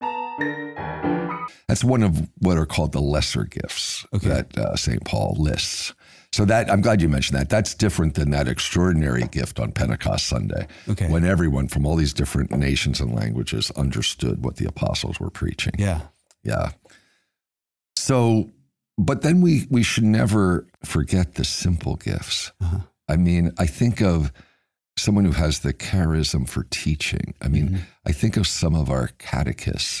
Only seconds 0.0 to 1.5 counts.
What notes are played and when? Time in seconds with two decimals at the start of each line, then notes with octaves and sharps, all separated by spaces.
0.01 B3 A5 A#5
0.38 D3 A#4 A#6
0.76 G1 D#2 G#5
1.02 E2 D3 E3 F3 G5 G#5
1.29 B5 D#6 C#7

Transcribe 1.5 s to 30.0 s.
that's one of what are called the lesser gifts okay. that uh, St. Paul lists. So that I'm glad you mentioned that. That's different than that extraordinary gift on Pentecost Sunday, okay. when everyone from all these different nations and languages understood what the apostles were preaching. Yeah, yeah. So, but then we we should never forget the simple gifts. Uh-huh. I mean, I think of someone who has the charism for teaching. I mean, mm-hmm. I think of some of our catechists